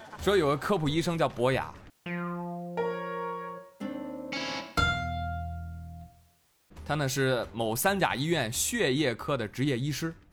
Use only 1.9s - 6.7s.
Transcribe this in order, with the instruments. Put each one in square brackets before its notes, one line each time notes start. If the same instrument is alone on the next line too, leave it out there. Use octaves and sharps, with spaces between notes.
[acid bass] F3
[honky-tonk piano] A#4 [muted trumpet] C#5
[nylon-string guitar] D#2 C4 D4
[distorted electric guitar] C#4 E4
[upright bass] E1 E2 [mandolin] F5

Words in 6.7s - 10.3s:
他呢是某三甲医院血液科的执业医师，